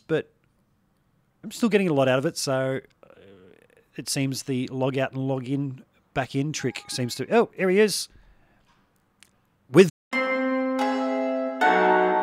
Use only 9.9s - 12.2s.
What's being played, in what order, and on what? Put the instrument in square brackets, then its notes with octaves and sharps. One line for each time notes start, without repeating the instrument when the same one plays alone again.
[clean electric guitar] C4 [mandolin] C6
[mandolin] G#4 E5
[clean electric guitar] F#3 D#4 A4 [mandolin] F#5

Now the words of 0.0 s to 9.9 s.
but I'm still getting a lot out of it. So uh, it seems the log out and log in, back in trick seems to. Oh, here he is. With